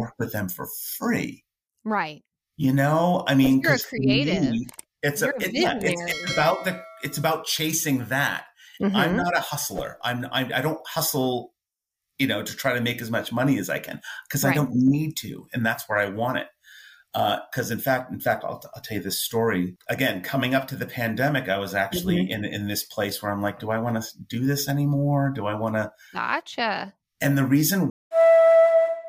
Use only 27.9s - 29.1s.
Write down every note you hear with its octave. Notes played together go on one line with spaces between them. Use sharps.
E5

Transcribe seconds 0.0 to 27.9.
work with them for free. Right. You know, I mean, you're creative. Me, it's a, it, yeah, it's, it's, about the it's about chasing that. Mm-hmm. I'm not a hustler. I'm I, I don't hustle, you know, to try to make as much money as I can because right. I don't need to, and that's where I want it. Because uh, in fact, in fact, I'll, I'll, tell you this story again. Coming up to the pandemic, I was actually mm-hmm. in in this place where I'm like, do I want to do this anymore? Do I want to? Gotcha. And the reason